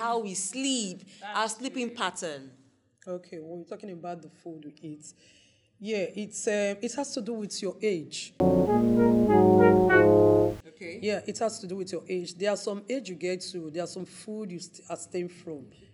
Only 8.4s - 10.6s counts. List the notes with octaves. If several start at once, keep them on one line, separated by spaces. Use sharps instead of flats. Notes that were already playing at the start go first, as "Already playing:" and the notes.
Already playing: F2 D3 F#3
A#2 G#3 G#4
A#4
G#2 F#3 G#4
A#4
G#2 F3 G#3 F#4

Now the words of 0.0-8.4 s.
how we sleep, our sleeping pattern? Okay. When we're talking about the food we eat, yeah, it's um, it has to do with your age.